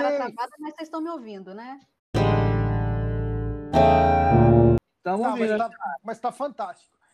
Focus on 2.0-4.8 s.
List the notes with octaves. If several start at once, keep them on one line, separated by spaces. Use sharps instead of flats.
A1 D3 G3 G#3
E2 C#3 A3 D#4 G5
D2 A#2